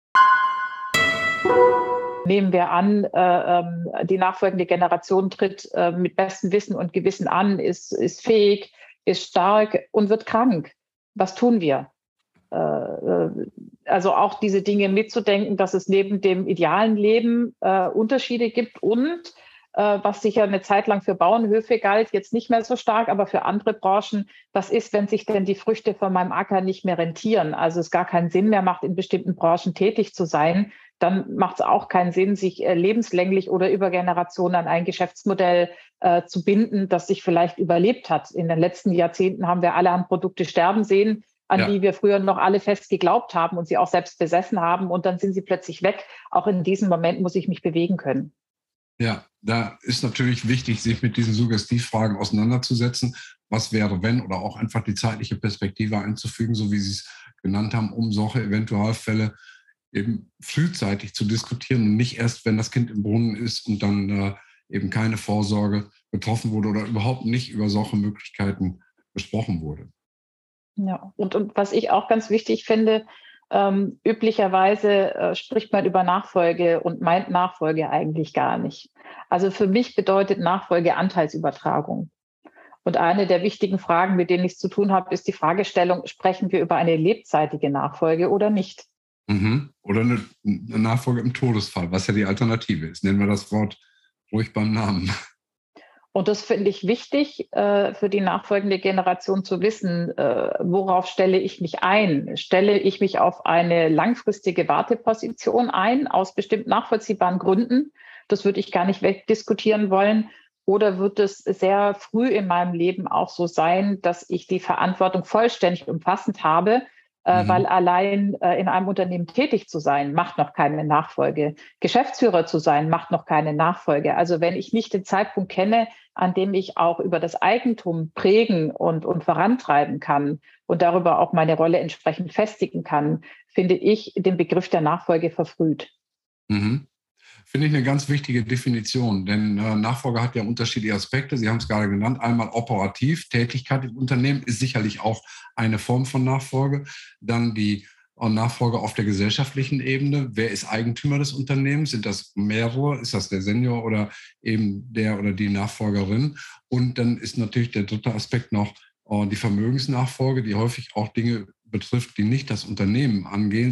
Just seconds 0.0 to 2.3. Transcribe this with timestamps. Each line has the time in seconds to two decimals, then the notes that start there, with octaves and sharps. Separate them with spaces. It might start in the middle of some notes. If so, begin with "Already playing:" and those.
0.15 C6 F#6 G#6
0.94 E5
1.45 F#4 B4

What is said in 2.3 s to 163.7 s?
nehmen wir an, äh, ähm, die nachfolgende Generation tritt äh, mit bestem Wissen und Gewissen an, ist, ist fähig, ist stark und wird krank. Was tun wir? Äh, äh, also auch diese Dinge mitzudenken, dass es neben dem idealen Leben äh, Unterschiede gibt und was sicher eine Zeit lang für Bauernhöfe galt, jetzt nicht mehr so stark, aber für andere Branchen, was ist, wenn sich denn die Früchte von meinem Acker nicht mehr rentieren? Also es gar keinen Sinn mehr macht, in bestimmten Branchen tätig zu sein, dann macht es auch keinen Sinn, sich lebenslänglich oder über Generationen an ein Geschäftsmodell äh, zu binden, das sich vielleicht überlebt hat. In den letzten Jahrzehnten haben wir alle an Produkte sterben sehen, an ja. die wir früher noch alle fest geglaubt haben und sie auch selbst besessen haben. Und dann sind sie plötzlich weg. Auch in diesem Moment muss ich mich bewegen können. Ja, da ist natürlich wichtig, sich mit diesen Suggestivfragen auseinanderzusetzen. Was wäre, wenn, oder auch einfach die zeitliche Perspektive einzufügen, so wie Sie es genannt haben, um solche Eventualfälle eben frühzeitig zu diskutieren und nicht erst, wenn das Kind im Brunnen ist und dann äh, eben keine Vorsorge getroffen wurde oder überhaupt nicht über solche Möglichkeiten gesprochen wurde. Ja, und, und was ich auch ganz wichtig finde, ähm, üblicherweise äh, spricht man über Nachfolge und meint Nachfolge eigentlich gar nicht. Also für mich bedeutet Nachfolge Anteilsübertragung. Und eine der wichtigen Fragen, mit denen ich es zu tun habe, ist die Fragestellung, sprechen wir über eine lebzeitige Nachfolge oder nicht? Mhm. Oder eine, eine Nachfolge im Todesfall, was ja die Alternative ist. Nennen wir das Wort ruhig beim Namen. Und das finde ich wichtig äh, für die nachfolgende Generation zu wissen, äh, worauf stelle ich mich ein? Stelle ich mich auf eine langfristige Warteposition ein, aus bestimmt nachvollziehbaren Gründen? Das würde ich gar nicht wegdiskutieren wollen. Oder wird es sehr früh in meinem Leben auch so sein, dass ich die Verantwortung vollständig umfassend habe mhm. weil allein äh, in einem Unternehmen tätig zu sein, macht noch keine Nachfolge. Geschäftsführer zu sein, macht noch keine Nachfolge. Also wenn ich nicht den Zeitpunkt kenne, an dem ich auch über das Eigentum prägen und, und vorantreiben kann und darüber auch meine Rolle entsprechend festigen kann, finde ich den Begriff der Nachfolge verfrüht. Mhm finde ich eine ganz wichtige Definition, denn äh, Nachfolge hat ja unterschiedliche Aspekte. Sie haben es gerade genannt. Einmal operativ, Tätigkeit im Unternehmen ist sicherlich auch eine Form von Nachfolge. Dann die Nachfolger auf der gesellschaftlichen Ebene. Wer ist Eigentümer des Unternehmens? Sind das mehrere? Ist das der Senior oder eben der oder die Nachfolgerin? Und dann ist natürlich der dritte Aspekt noch äh, die Vermögensnachfolge, die häufig auch Dinge betrifft, die nicht das Unternehmen angehen.